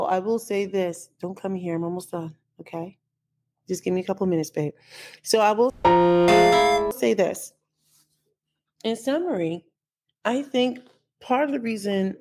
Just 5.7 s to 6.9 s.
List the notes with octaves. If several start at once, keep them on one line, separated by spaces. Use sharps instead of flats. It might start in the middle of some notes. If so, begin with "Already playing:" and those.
F3 A#5
G#3 A3 D5 F5
E4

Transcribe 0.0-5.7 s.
I will say this: don't come here. I'm almost done. Okay, just give me a couple minutes, babe. So I will